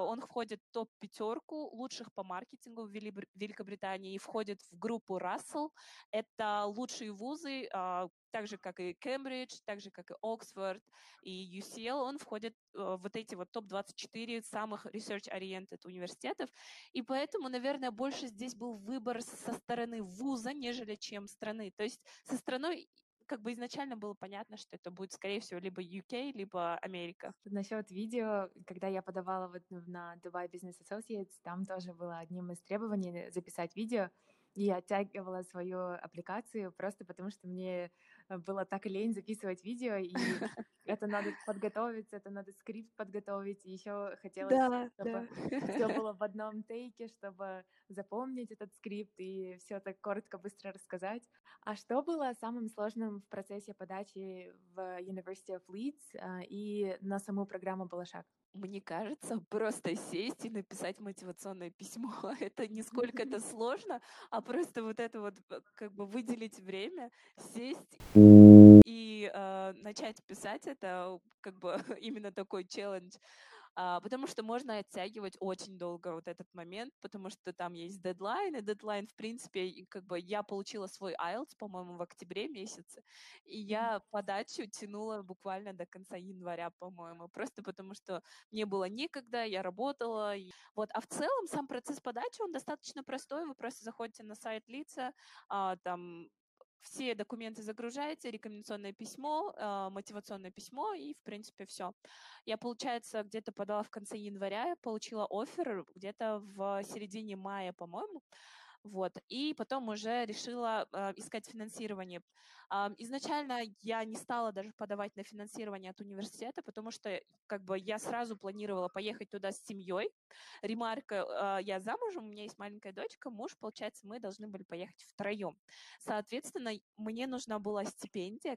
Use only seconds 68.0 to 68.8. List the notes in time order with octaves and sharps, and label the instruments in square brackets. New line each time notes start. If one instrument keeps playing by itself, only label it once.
[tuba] G#2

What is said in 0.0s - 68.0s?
он входит в топ-пятерку лучших по маркетингу в Великобритании и входит в группу Russell. Это лучшие вузы, а, так же, как и Кембридж, так же, как и Оксфорд и UCL, он входит в вот эти вот топ-24 самых research-oriented университетов. И поэтому, наверное, больше здесь был выбор со стороны вуза, нежели чем страны. То есть со страной как бы изначально было понятно, что это будет, скорее всего, либо UK, либо Америка. Насчет видео, когда я подавала вот на Dubai Business Associates, там тоже было одним из требований записать видео и я оттягивала свою аппликацию просто потому, что мне э, было так лень записывать видео, и это надо подготовиться, это надо скрипт подготовить, и еще хотелось, да, чтобы да. все было в одном тейке, чтобы запомнить этот скрипт и все так коротко, быстро рассказать. А что было самым сложным в процессе подачи в University of Leeds э, и на саму программу «Балашак»? Мне кажется, просто сесть и написать мотивационное письмо. Это не сколько это сложно, а просто вот это вот э, как бы выделить время, сесть